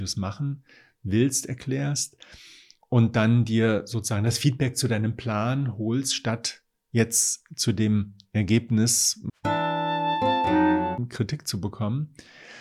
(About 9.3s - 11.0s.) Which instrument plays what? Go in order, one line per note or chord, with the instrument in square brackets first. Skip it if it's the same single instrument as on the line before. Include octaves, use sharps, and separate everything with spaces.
[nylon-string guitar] E3 D4 E5 [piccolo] A5
[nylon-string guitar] C4 F4
[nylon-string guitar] F2 F#3 [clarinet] D#4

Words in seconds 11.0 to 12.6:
Kritik zu bekommen.